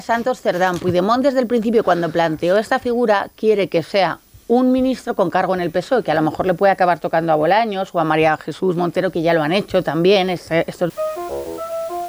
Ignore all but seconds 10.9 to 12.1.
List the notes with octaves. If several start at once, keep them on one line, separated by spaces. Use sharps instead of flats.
D#5
F4
C#2
E2
E5
E5
F4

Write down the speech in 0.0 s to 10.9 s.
Santos Cerdán. Puigdemont desde el principio, cuando planteó esta figura, quiere que sea un ministro con cargo en el PSOE, que a lo mejor le puede acabar tocando a Bolaños o a María Jesús Montero, que ya lo han hecho también este- estos